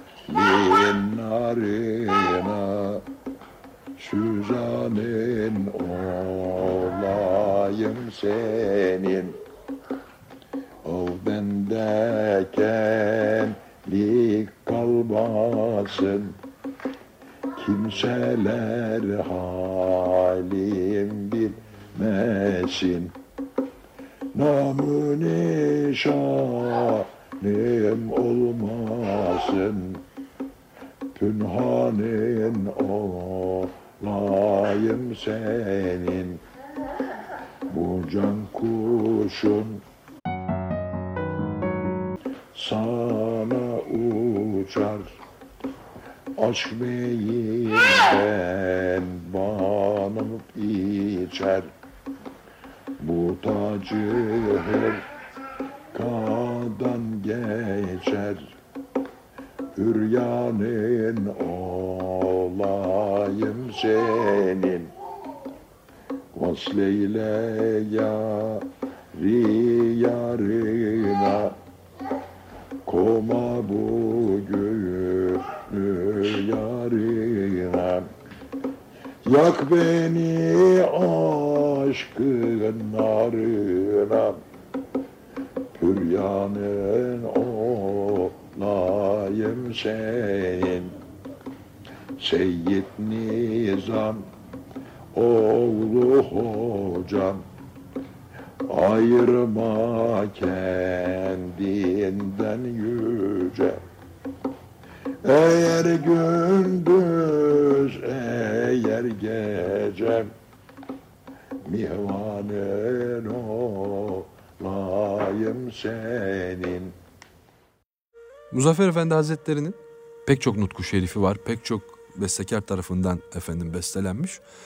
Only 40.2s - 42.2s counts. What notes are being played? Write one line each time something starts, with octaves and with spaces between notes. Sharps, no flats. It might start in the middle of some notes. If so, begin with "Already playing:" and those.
F#2 F#5
F#2 E5
F#2 D#5
F#2
D#3 B4
G#2
F#3 C#5
F#3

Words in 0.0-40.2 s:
narına. Süzanin olayım senin. Ol bende kendik kalmasın. Kimseler halim bilmesin. Namı nişanım olmasın. Pünhanin olayım senin. Bu can kuşun